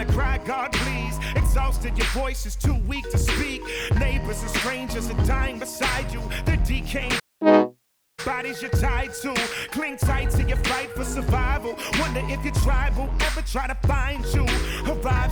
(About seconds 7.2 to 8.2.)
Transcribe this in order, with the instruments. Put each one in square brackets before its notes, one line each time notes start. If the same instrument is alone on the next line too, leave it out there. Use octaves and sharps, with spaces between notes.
[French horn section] B2 G#3 D#4